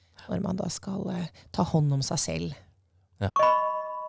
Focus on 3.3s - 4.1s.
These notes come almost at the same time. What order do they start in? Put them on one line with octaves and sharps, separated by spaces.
C#6 D#5 B5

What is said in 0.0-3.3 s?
når man da skal eh, ta hånd om seg selv. Ja.